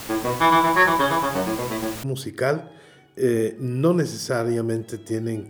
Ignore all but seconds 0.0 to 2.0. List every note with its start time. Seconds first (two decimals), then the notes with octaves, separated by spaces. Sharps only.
0.09 A2
0.24 B2
0.41 E3
0.51 E3
0.64 E3
0.76 F#3
0.87 E3
0.99 C#3
1.10 E3
1.22 C#3
1.34 F#2
1.46 A2
1.58 B2
1.70 A2
1.82 A2